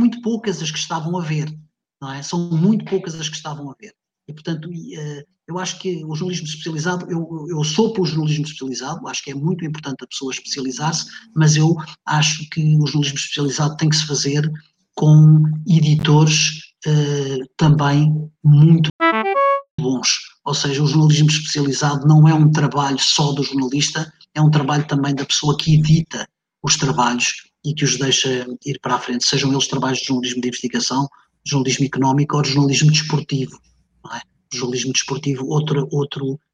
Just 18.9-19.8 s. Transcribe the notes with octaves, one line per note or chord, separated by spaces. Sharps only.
E4
A3
G4
C#5